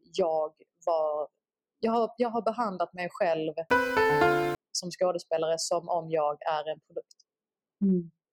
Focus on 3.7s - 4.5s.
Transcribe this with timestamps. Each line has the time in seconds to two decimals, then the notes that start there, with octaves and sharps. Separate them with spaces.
3.71 C4 B4
3.97 A4
4.09 D3
4.21 F4